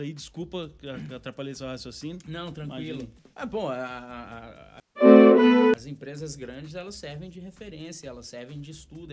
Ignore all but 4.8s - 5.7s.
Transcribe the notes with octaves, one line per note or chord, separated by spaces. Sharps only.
A3 C4 F#4 D5
B3 A4 B4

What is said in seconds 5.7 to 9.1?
as empresas grandes elas servem de referência, elas servem de estudo,